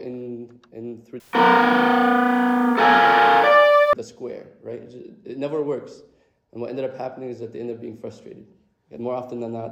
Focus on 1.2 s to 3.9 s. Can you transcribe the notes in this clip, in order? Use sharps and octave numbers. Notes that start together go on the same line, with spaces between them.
B3 A#4
A4 A#4 F5 F#5 G#5
D5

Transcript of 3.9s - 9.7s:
the square, right? It, never works. And what ended up happening is that they ended up being frustrated. And more often than not,